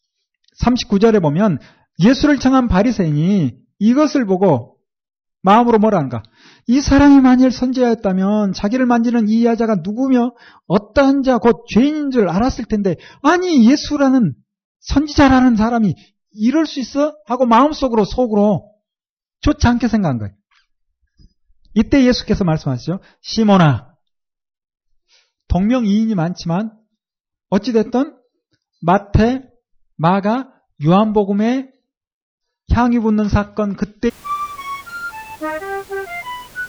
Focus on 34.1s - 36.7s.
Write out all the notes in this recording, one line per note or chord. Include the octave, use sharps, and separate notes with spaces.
D6
C#6
F6
A5
D#4
G4
G4
F5
B5
F#6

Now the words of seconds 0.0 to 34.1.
39절에 보면 예수를 청한 바리새인이 이것을 보고 마음으로 뭐라는가? 이 사람이 만일 선지자였다면 자기를 만지는 이 여자가 누구며 어떠한 자곧 죄인인 줄 알았을 텐데 아니 예수라는 선지자라는 사람이 이럴 수 있어? 하고 마음속으로 속으로 좋지 않게 생각한 거예요. 이때 예수께서 말씀하시죠. 시몬아 동명이인이 많지만 어찌됐든 마태, 마가, 요한복음에 향이 붙는 사건 그때